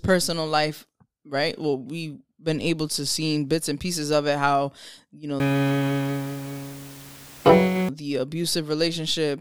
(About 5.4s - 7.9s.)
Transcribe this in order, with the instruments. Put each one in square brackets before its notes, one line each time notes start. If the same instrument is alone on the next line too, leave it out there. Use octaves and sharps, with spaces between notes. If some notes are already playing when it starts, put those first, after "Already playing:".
Already playing: [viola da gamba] C#3
[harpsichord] F#2 C#3 E3 G3 [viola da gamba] F#3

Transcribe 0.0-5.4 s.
personal life, right? Well, we've been able to see bits and pieces of it how, you know,